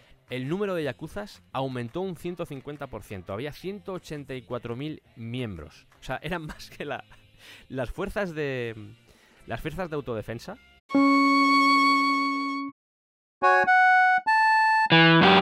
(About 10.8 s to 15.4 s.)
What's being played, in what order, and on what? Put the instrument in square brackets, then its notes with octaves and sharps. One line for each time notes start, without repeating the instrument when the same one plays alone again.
[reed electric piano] C#4 [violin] C#6
[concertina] F#4 C#5 G#5
F#5
A5
[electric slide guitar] E3
[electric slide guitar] F#2 F4 G4 [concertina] F5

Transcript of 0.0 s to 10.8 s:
el número de yakuzas aumentó un 150%. Había 184.000 miembros. O sea, eran más que la, las fuerzas de. Las fuerzas de autodefensa.